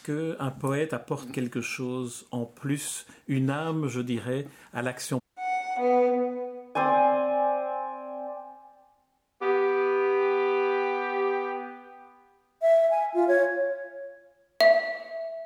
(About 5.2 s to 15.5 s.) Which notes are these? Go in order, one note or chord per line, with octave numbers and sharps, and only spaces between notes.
F#5
B3
C4 C5 D5 G#5
B3 G4
E5
G#5
F4
C#5
E5